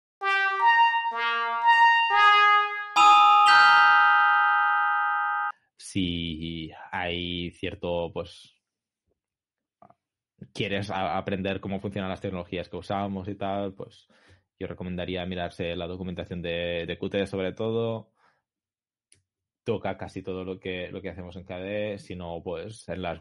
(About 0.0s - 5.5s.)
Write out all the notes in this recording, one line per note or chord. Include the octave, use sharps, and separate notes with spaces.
G4
A#5
A#3
A#5
G#4
G#5 B5 D#6 E6 D#7 F7
A#5 F6 G6 B6 F7 G7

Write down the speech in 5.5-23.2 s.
Si hay cierto, pues, quieres aprender cómo funcionan las tecnologías que usamos y tal, pues yo recomendaría mirarse la documentación de, de Qt sobre todo. Toca casi todo lo que, lo que hacemos en KDE, si no, pues en las